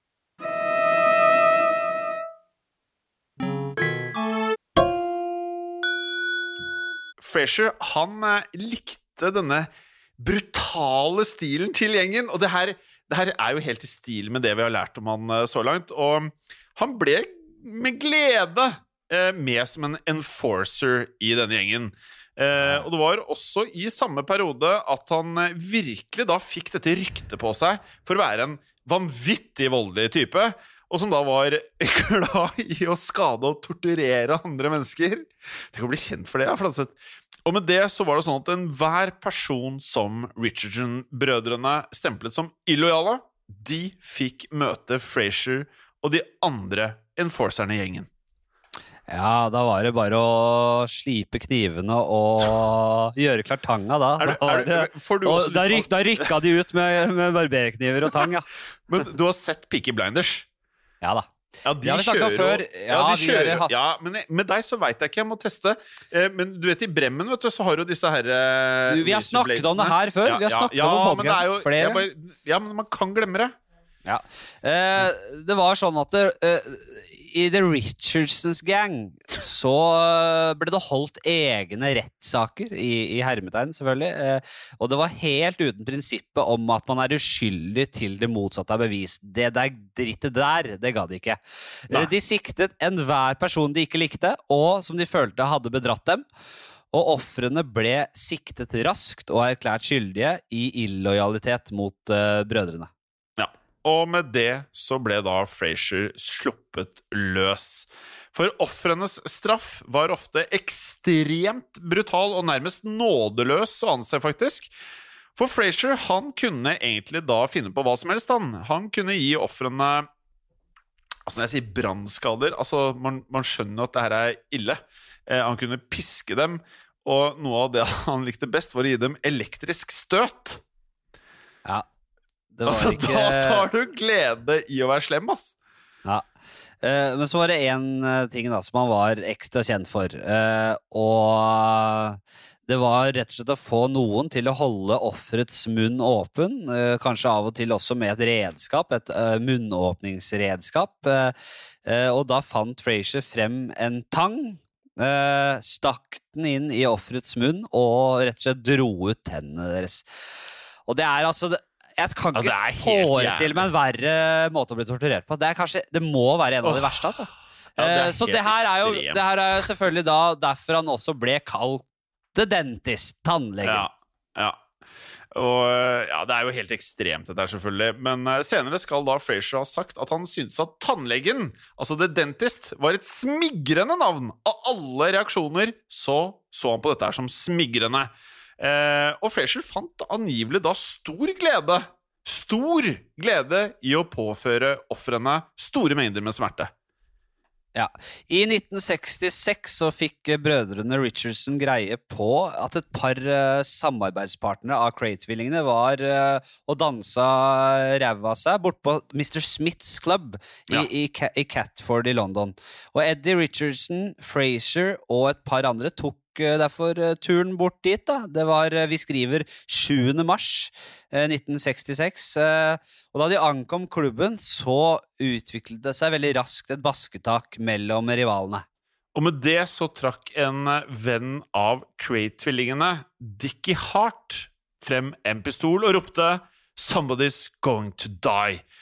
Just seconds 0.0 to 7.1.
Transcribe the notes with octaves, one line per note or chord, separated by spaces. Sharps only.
D#5 E5
C#3 F#3 C4
B2 D#3 F4 A4 G#6 B6
A3 A4 G#5 C#6 D6
F4 C5 C#5 E5
F#6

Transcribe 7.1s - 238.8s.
Frazier, han eh, likte denne brutale stilen til gjengen, og det her, det her er jo helt i stil med det vi har lært om han eh, så langt. Og han ble med glede eh, med som en enforcer i denne gjengen. Eh, og det var også i samme periode at han virkelig da fikk dette ryktet på seg for å være en vanvittig voldelig type. Og som da var glad i å skade og torturere andre mennesker. Tenk å bli kjent for det, ja, Fladseth. Og med det så var det sånn at enhver person som Richardson-brødrene stemplet som illojale, de fikk møte Frazier og de andre enforcerne i gjengen. Ja, da var det bare å slipe knivene og gjøre klart tanga, da. Er du- Da er du- du og da, ryk, da rykka de ut med, med barberkniver og tang, ja. Men du har sett Peaky Blinders? Ja da. Ja, de vi kjører jo- før. Ja, Ja, de de kjører, hatt- ja, men med deg så veit jeg ikke, jeg må teste. Eh, men du vet, i Bremmen vet du, så har du disse her eh, Du, vi har snakket om det her før. Vi har snakket ja, om det på jo- bare- Ja, men man kan glemme det. Ja. Eh, det var sånn at det, eh, i The Richardsons Gang så eh, ble det holdt egne rettssaker, i, i hermetegn selvfølgelig, eh, og det var helt uten prinsippet om at man er uskyldig til det motsatte er bevist. Det der drittet der, det ga de ikke. Eh, de siktet enhver person de ikke likte, og som de følte hadde bedratt dem. Og ofrene ble siktet raskt og erklært skyldige i illojalitet mot eh, brødrene. Og med det så ble da Frazier sluppet løs. For ofrenes straff var ofte ekstremt brutal og nærmest nådeløs å anse, faktisk. For Frazier han kunne egentlig da finne på hva som helst. Han, han kunne gi ofrene Altså Når jeg sier brannskader altså man, man skjønner at det her er ille. Eh, han kunne piske dem, og noe av det han likte best, var å gi dem elektrisk støt. Ja. Altså, ikke Da tar du glede i å være slem, ass! ja. Uh, Men så var det én ting da som han var ekstra kjent for. Uh, og det var rett og slett å få noen til å holde offerets munn åpen. Uh, kanskje av og til også med et redskap, et eh, munnåpningsredskap. eh, eh, og da fant Frazier frem en tang. eh, stakk den inn i offerets munn og rett og slett dro ut tennene deres. Og det er altså det, Jeg kan Ja, ikke forestille meg en verre måte å bli torturert på. Det er kanskje, det må være en av de verste, altså. Ja, det Eh, så det her, er jo, det her er jo selvfølgelig da derfor han også ble kalt The Dentist, tannlegen. Ja, ja. Og ja, Det er jo helt ekstremt, dette her, selvfølgelig. Men eh, senere skal da Frazier ha sagt at han syntes at tannlegen, altså The Dentist, var et smigrende navn. Av alle reaksjoner så så han på dette her som smigrende. Eh, og Frazier fant angivelig da stor glede, stor glede i å påføre ofrene store mengder med smerte. Ja. I 1966 så fikk brødrene Richardson greie på at et par uh, samarbeidspartnere av Crate-tvillingene var uh, og dansa ræva av seg bort på Mr. Smiths Club i, Ja. i, i Catford i London. Og Eddie Richardson, Frazier og et par andre tok derfor eh, turen bort dit. da. Det var, eh, Vi skriver 7. mars eh, 1966. eh, og da de ankom klubben, så utviklet det seg veldig raskt et basketak mellom rivalene. Og med det så trakk en eh, venn av Crate-tvillingene, Dickie Hart, frem en pistol og ropte 'Somebody's going to die'.